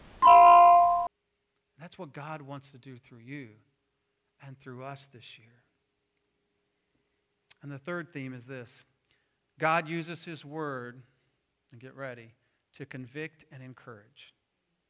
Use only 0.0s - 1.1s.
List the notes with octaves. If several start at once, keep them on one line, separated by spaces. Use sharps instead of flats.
F5 B5 C6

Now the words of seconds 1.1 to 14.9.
And that's what God wants to do through you and through us this year. And the third theme is this God uses his word, and get ready, to convict and encourage